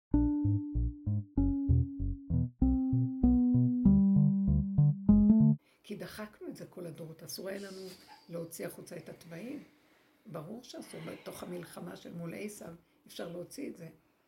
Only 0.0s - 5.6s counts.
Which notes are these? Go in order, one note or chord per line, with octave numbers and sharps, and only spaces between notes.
A#1 D4
G#2
A#1
G#2
F#1 C#4
E2 B2
F#1
E2 B2
B1 C4
B2
B1 B3
B2
D2 G3
D3
D2
D3
F#1 G#3
A3
D3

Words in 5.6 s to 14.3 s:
כי דחקנו את זה כל הדורות, אסור היה לנו להוציא החוצה את התוואים. ברור שאסור, בתוך המלחמה של מול עשיו, אפשר להוציא את זה.